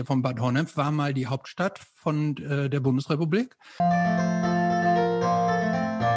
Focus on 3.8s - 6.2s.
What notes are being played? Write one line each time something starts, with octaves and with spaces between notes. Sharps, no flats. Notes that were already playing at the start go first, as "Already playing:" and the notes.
Already playing: F3
D5
A3
C5
F3 A4
A4
F3
A#4
A#2 C5
A4
A3
C4
A#2 D4